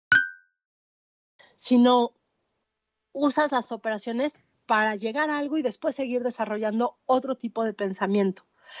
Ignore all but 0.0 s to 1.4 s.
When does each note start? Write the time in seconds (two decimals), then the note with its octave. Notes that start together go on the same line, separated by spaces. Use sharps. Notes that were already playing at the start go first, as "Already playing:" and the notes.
0.12 F#6 G6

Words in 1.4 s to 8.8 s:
sino usas las operaciones para llegar a algo y después seguir desarrollando otro tipo de pensamiento.